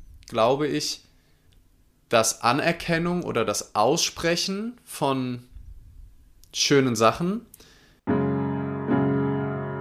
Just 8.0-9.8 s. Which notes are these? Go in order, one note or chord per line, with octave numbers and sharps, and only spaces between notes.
F#2 C#3 G#3
F#2 C#3 G#3